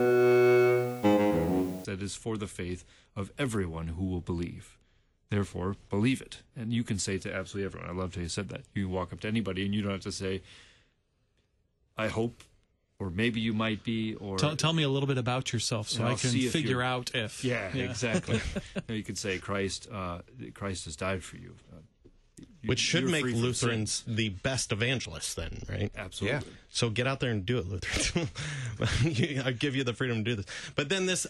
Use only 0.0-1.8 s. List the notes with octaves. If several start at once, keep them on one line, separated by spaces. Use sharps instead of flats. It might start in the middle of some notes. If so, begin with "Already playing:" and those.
Already playing: B2
G#2
G#2
E2
F#2